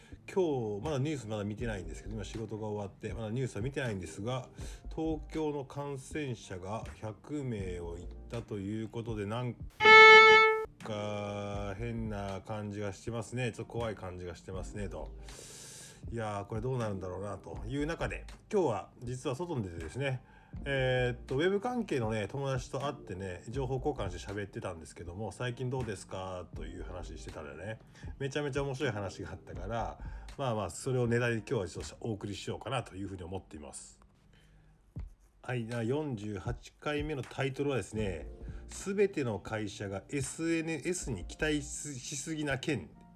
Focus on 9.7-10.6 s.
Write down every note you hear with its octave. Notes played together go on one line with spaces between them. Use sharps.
A4